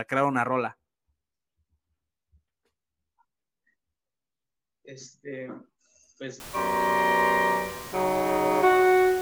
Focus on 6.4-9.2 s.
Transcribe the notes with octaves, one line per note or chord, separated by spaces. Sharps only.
F#2 B3 G4 D5 A#5 C6
C#3 F#3 D#4
F#4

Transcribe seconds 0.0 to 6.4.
crear una rola? Este, pues